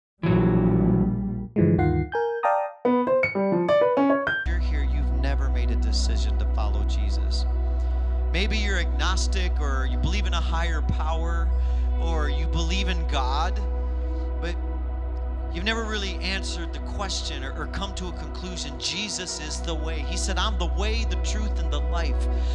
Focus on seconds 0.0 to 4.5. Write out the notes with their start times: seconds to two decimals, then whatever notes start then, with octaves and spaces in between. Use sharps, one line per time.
0.23 A#1 E3 F#3 G3
1.56 G2 D3 E3 F3 G3 G#3
1.78 D2 G2 D#3 F4 F#5 C7
2.12 A#4 G#5 G6
2.43 D5 F5 G5 A5 A#5 D#6
2.85 B3
3.07 C5
3.23 C#7
3.35 G3
3.52 F3
3.69 D5
3.81 B4
3.97 C#4
4.10 C#5
4.27 G6